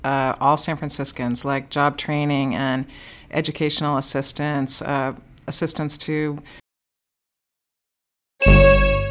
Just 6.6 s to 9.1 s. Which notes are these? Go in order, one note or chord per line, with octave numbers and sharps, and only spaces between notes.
G1 C#5 E7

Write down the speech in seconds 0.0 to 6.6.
uh, all San Franciscans, like job training and educational assistance, uh, assistance to